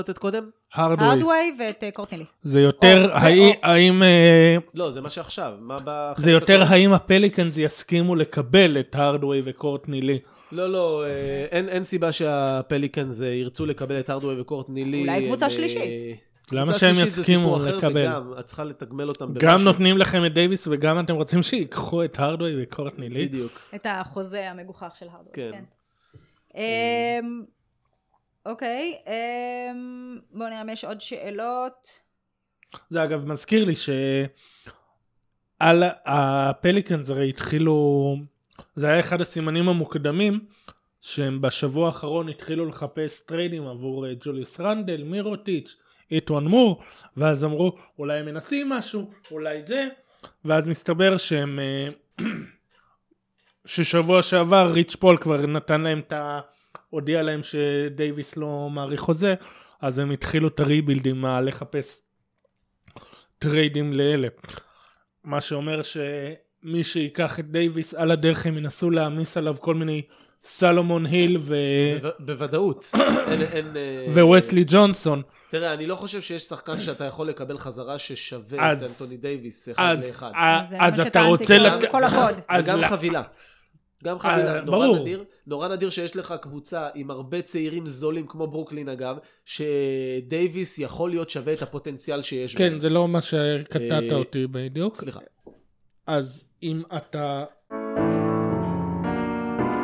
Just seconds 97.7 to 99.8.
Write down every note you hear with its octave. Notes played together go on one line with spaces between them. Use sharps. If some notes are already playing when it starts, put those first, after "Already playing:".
Already playing: A3 C#4 E4
A2 E3 A3 D4
F2 C#3 F#3
A#3 D4 F#4
B2 G#3 B3 D4 F4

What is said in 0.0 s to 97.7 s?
לתת קודם? הרדווי. הרדווי ואת אה, קורטני לי. זה יותר, או, האי- או. האם... אה, לא, זה מה שעכשיו. מה ב... זה יותר האם הפליקנס יסכימו לקבל את הרדווי וקורטני לי. לא, לא, אה, אין, אין סיבה שהפליקנס אה, ירצו לקבל את ארדווי וקורטני לי. אולי קבוצה הם, אה, שלישית. למה שהם יסכימו לקבל? וגם, את צריכה לתגמל אותם גם במשהו. נותנים לכם את דייוויס וגם אתם רוצים שיקחו את הרדווי וקורטני לי? בדיוק. את החוזה המגוחך של הרדווי, כן. כן. אמ, אוקיי, אמ, בואו נראה אם יש עוד שאלות. זה אגב מזכיר לי שעל הפליקנס הרי התחילו, זה היה אחד הסימנים המוקדמים שהם בשבוע האחרון התחילו לחפש טריידים עבור אה, ג'וליוס רנדל, מירוטיץ', איטואן מור, ואז אמרו אולי הם מנסים משהו, אולי זה, ואז מסתבר שהם אה, ששבוע שעבר ריץ' פול כבר נתן להם את ה... הודיע להם שדייוויס לא מאריך חוזה, אז הם התחילו את הריבילדים, מה לחפש טריידים לאלה. מה שאומר שמי שיקח את דייוויס על הדרך הם ינסו להעמיס עליו כל מיני סלומון היל ו... בוודאות. אה, ווסלי ג'ונסון. תראה, אני לא חושב שיש שחקן שאתה יכול לקבל חזרה ששווה את אנטוני דייוויס אחד אז, לאחד. ה- זה מה אז אתה שטענתי רוצה... כל- הכבוד. אז וגם ל- חבילה. גם חבילה, אה, נורא ברור. נדיר, נורא נדיר שיש לך קבוצה עם הרבה צעירים זולים כמו ברוקלין אגב, שדייוויס יכול להיות שווה את הפוטנציאל שיש כן, בו. זה לא מה שקטעת אה, אותי בדיוק. סליחה. אז אם אתה...